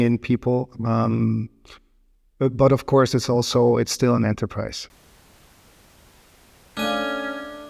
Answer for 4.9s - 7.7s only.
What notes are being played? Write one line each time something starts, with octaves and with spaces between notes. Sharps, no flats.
A3 C#4 D4 F5 G#5